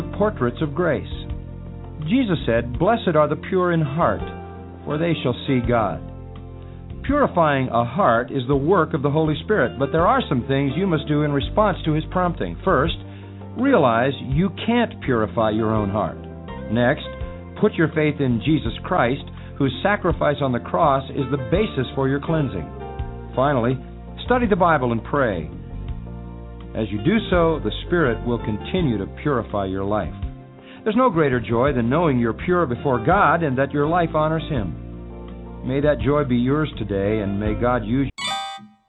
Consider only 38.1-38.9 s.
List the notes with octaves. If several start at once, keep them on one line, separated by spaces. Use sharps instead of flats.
D#5 G5 B5 C#6 D6